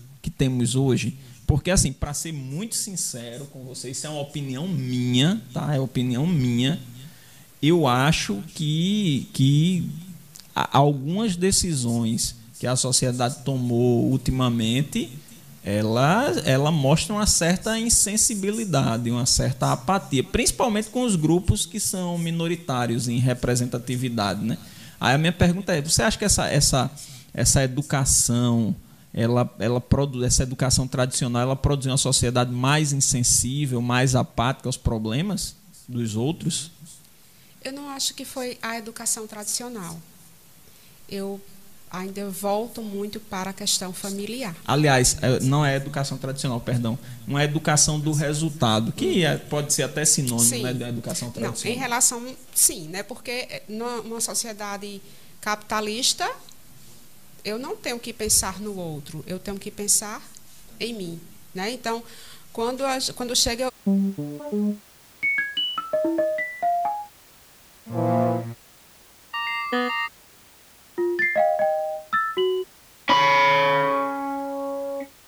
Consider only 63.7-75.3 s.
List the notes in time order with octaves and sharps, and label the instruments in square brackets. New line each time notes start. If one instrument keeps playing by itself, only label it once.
[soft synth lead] G3
D3
D4
G#3
[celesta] C#7
G#6
F#7
E6
D#5
E4
D#5
B6
F5
G#5
[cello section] A#2 [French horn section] E3 F3
[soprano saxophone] A#5 [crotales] D6
[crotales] C7
[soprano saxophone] B3 [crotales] D#6 A#6
[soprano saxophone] A#5
[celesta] F4
A6 C7
D#5 F5 G5
D#5 G5
E6 A6
F#4 F#7
[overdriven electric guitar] C#4 B5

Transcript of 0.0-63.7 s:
que temos hoje. Porque, assim, para ser muito sincero com vocês, isso é uma opinião minha, tá? É opinião minha. Eu acho que, que algumas decisões que a sociedade tomou ultimamente ela, ela mostra uma certa insensibilidade, uma certa apatia, principalmente com os grupos que são minoritários em representatividade. Né? Aí a minha pergunta é: você acha que essa, essa, essa educação, ela, ela produz, essa educação tradicional, ela produz uma sociedade mais insensível, mais apática aos problemas dos outros? Eu não acho que foi a educação tradicional. Eu ainda volto muito para a questão familiar. Aliás, é, não é educação tradicional, perdão, uma educação do resultado, que é, pode ser até sinônimo né, da educação tradicional. Não, em relação, sim, né, porque é, numa sociedade capitalista, eu não tenho que pensar no outro, eu tenho que pensar em mim. Né? Então, quando, a, quando chega